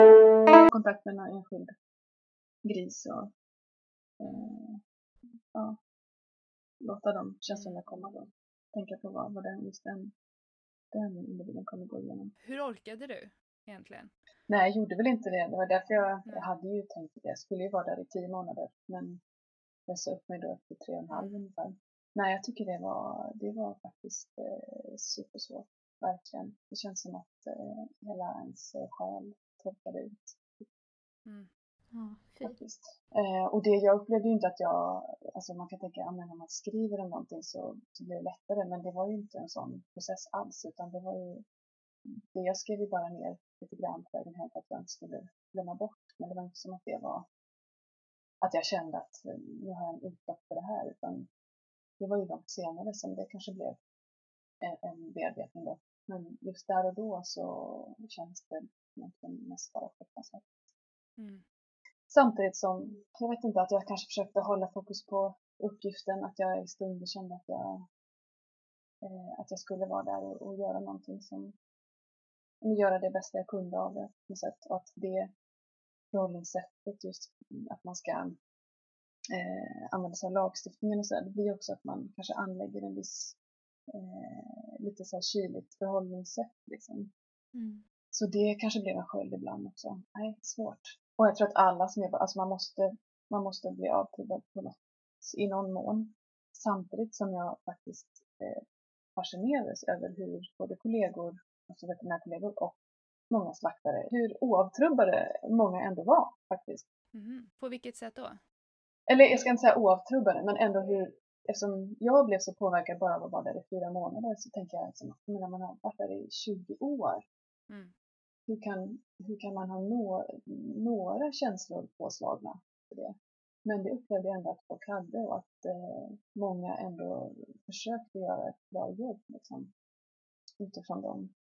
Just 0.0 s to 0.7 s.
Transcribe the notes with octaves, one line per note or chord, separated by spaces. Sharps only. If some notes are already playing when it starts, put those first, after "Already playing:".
Already playing: A3
D#4
E4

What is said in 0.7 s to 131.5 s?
kontakt med en enskild gris och eh, ja, låta de känslorna komma då. Tänka på vad, vad den, just den, den individen kommer gå igenom. Hur orkade du egentligen? Nej, jag gjorde väl inte det. Det var därför jag, jag hade ju tänkt att jag skulle ju vara där i tio månader. Men jag sa upp mig då efter tre och en halv ungefär. Nej, jag tycker det var, det var faktiskt eh, supersvårt. Verkligen. Det känns som att eh, hela ens eh, själ torkade ut Mm. Ja, faktiskt. Eh, och det, jag upplevde ju inte att jag, alltså man kan tänka, men om man skriver om någonting så, så blir det lättare. Men det var ju inte en sån process alls. Utan det var ju, det jag skrev ju bara ner lite grann på vägen hem för att jag inte skulle glömma bort. Men det var inte som att det var, att jag kände att eh, nu har jag en utlopp för det här. Utan det var ju långt senare som det kanske blev en, en bearbetning då. Men just där och då så känns det egentligen mest bara fruktansvärt. Mm. Samtidigt som, jag vet inte, att jag kanske försökte hålla fokus på uppgiften, att jag i stunder kände att jag, eh, att jag skulle vara där och, och göra någonting som, göra det bästa jag kunde av det på något sätt. Och att det förhållningssättet, just att man ska eh, använda sig av lagstiftningen och så, det blir också att man kanske anlägger en viss, eh, lite så här kyligt förhållningssätt liksom. Mm. Så det kanske blev en sköld ibland också. Nej, svårt. Och jag tror att alla som jobbar, alltså man måste, man måste bli avtrubbad på något, i någon mån. Samtidigt som jag faktiskt eh, fascinerades över hur både kollegor, alltså veterinärkollegor och många slaktare, hur oavtrubbade många ändå var faktiskt. Mhm. På vilket sätt då? Eller jag ska inte säga oavtrubbade, men ändå hur, eftersom jag blev så påverkad bara av att vara där i fyra månader så tänker jag men när man har varit där i 20 år, Mm. Hur kan, hur kan man ha nå, några känslor påslagna för det? Men det upplevde jag ändå att folk hade och att eh, många ändå försökte göra ett bra jobb liksom, utifrån de